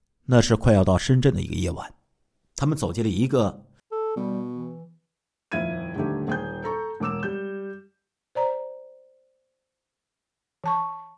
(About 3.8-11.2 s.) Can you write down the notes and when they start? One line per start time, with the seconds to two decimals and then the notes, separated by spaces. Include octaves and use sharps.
3.92 A4
4.16 B2 G3
4.54 E3
5.52 D#1 F2 E4 F5 G#6 D#7
5.95 D#1 D3 D#3 A3 G4
6.28 D#1 G#4 G5 G6
6.64 A4 A#5 C#6
7.00 E1 A#4 D6 E6 E7
7.23 G3 G6
8.35 C5 D5 A#5
10.64 E3 A5 C#6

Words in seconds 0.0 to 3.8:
那是快要到深圳的一个夜晚，他们走进了一个